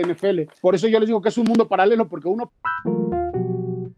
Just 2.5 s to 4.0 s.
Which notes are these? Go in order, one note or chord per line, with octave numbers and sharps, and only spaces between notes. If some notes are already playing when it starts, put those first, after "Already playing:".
B5 E6 F#6 G6
E3 F#3 G#3 A3 F4 A#4
D#2 F4 F5
B2 F3 F#3 F#4 G4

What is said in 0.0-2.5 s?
NFL. Por eso yo les digo que es un mundo paralelo, porque uno